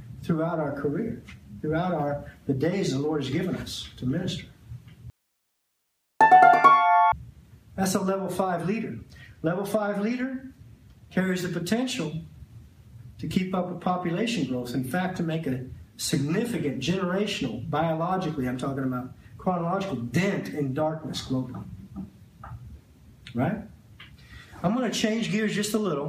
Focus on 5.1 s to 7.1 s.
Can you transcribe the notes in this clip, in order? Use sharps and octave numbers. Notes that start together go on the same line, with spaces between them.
A5
F#5
F5
D6
C#6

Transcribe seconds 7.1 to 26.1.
That's a level five leader. Level five leader carries the potential to keep up with population growth. In fact, to make a significant generational, biologically, I'm talking about chronological dent in darkness globally. Right? I'm going to change gears just a little.